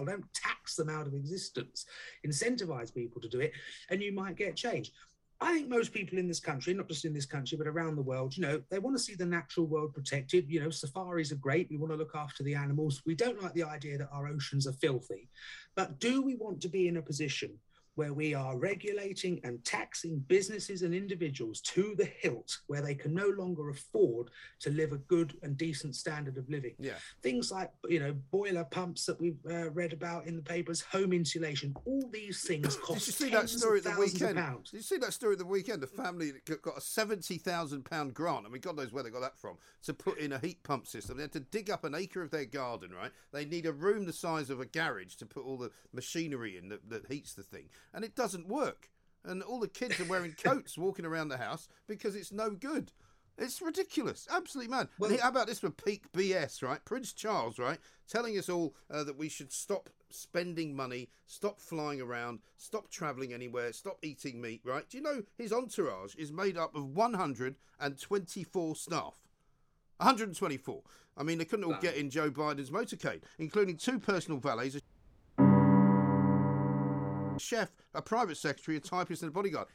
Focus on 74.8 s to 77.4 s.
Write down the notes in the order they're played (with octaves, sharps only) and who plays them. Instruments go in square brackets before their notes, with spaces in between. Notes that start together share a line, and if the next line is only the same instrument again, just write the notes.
[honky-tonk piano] G2 C#3